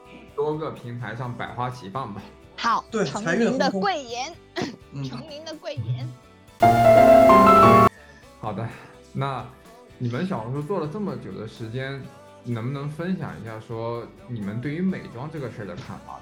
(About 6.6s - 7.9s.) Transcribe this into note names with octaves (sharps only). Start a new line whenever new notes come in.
A#2 F5
E5
C4 F5
E5
G3 C6
E6
A#2 C#6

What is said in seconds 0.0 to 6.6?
多个平台上百花齐放吧。好，对，成您 的贵言，嗯，成您的贵言。